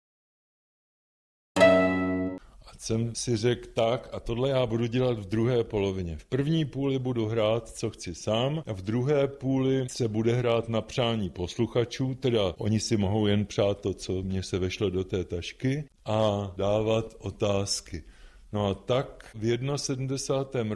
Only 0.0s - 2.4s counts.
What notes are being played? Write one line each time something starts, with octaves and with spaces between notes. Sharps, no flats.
F#2 E5